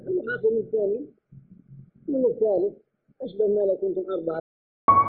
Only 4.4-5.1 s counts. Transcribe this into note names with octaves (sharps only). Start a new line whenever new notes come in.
C#6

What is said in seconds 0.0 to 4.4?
خلوا من الثاني. من الثالث أشبه ما لو كنتم أربعة